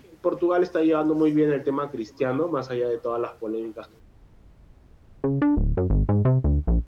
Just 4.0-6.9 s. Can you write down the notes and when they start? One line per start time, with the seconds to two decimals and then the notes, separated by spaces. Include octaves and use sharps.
5.24 C#3
5.42 D4
5.57 D1
5.77 F#2
5.90 G#1
6.09 G#2
6.25 C3
6.44 D2
6.67 A#1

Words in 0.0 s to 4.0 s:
Portugal está llevando muy bien el tema cristiano, más allá de todas las polémicas que